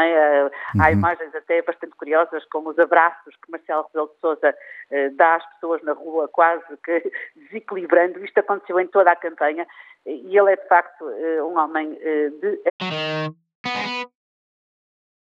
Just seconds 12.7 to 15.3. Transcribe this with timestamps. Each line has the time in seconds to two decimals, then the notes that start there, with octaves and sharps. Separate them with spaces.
12.81 F#3
12.91 D#3
13.65 B3
13.76 G#3
13.84 B3